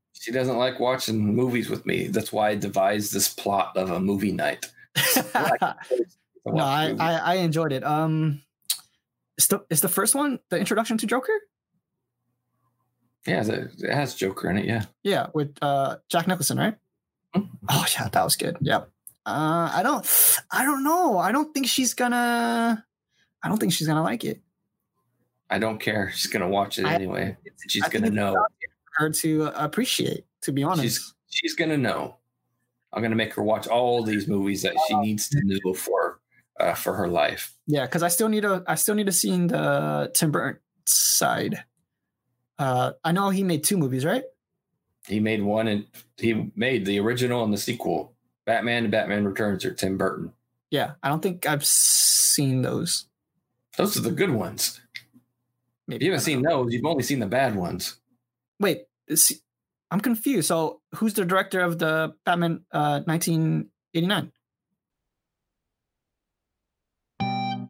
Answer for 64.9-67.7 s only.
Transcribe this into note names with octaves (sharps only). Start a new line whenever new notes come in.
B2 G3 G5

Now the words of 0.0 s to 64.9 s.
She doesn't like watching movies with me. That's why I devised this plot of a movie night. no, I, I I enjoyed it. Um, is the is the first one the introduction to Joker? yeah, it has Joker in it. Yeah. Yeah, with uh Jack Nicholson, right? Mhm. Oh yeah, that was good. Yep. Uh, I don't, I don't know. I don't think she's gonna. I don't think she's gonna like it. I don't care. She's going to watch it I- anyway. She's I going to know. Her to appreciate. To be honest, She's she's going to know. I'm going to make her watch all these movies that she needs to know for uh, for her life. yeah, because I still need to. I still need to see the Tim Burton side. Uh, I know he made two movies, right? He made one and he made the original and the sequel. Batman and Batman Returns are Tim Burton. Yeah, I don't think I've seen those. Those are the good ones. If you haven't seen those, you've only seen the bad ones. Wait, is I'm confused. So who's the director of the Batman uh 1989?